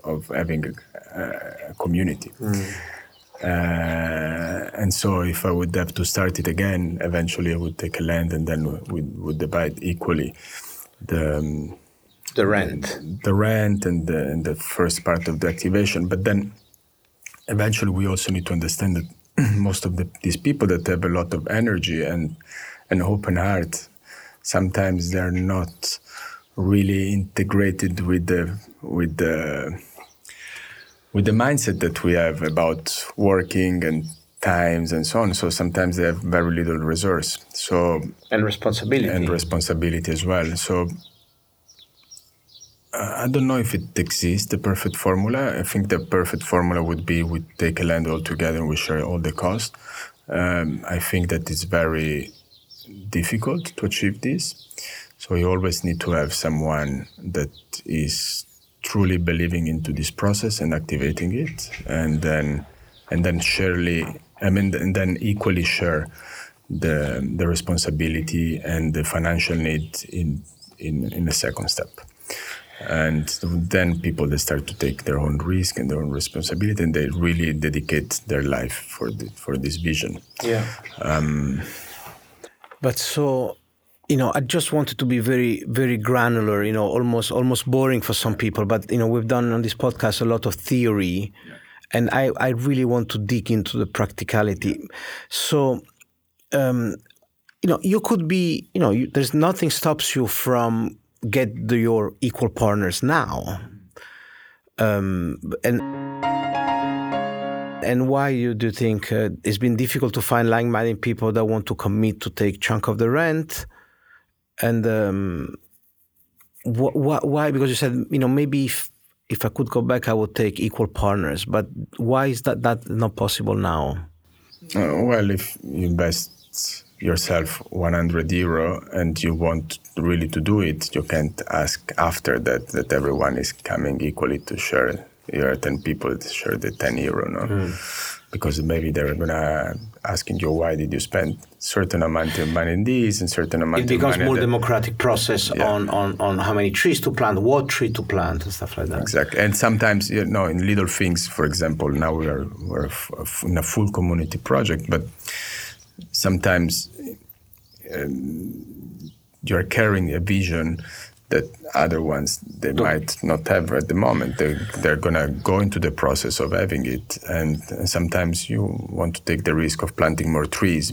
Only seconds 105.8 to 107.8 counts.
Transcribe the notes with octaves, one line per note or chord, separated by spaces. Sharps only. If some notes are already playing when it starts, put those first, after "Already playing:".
Already playing: C#3 C#4 A#5
C#3
C#3 F5 A#5
F5
C#4 G#5
F5 A#5
C#3
G#3 C#5 F5
C#4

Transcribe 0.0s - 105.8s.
of having a, a community mm. Uh, and so, if I would have to start it again, eventually I would take a land and then we would divide equally the um, the rent, the, rent, and the, and the first part of the activation. But then, eventually, we also need to understand that most of the, these people that have a lot of energy and an open heart, sometimes they're not really integrated with the with the with the mindset that we have about working and times and so on. So sometimes they have very little resource. So and responsibility and responsibility as well. So I don't know if it exists the perfect formula. I think the perfect formula would be we take a land all together and we share all the cost. Um, I think that it's very difficult to achieve this. So you always need to have someone that is truly believing into this process and activating it, and then and then surely, I mean, and then equally share the the responsibility and the financial need in in in a second step. And then people they start to take their own risk and their own responsibility, and they really dedicate their life for the, for this vision. Yeah. Um, but so you know, I just wanted to be very, very granular, you know, almost, almost boring for some people. But you know, we've done on this podcast a lot of theory, yeah. and I, I really want to dig into the practicality. So, um, you know, you could be, you know, you, there's nothing stops you from get the, your equal partners now. Um, and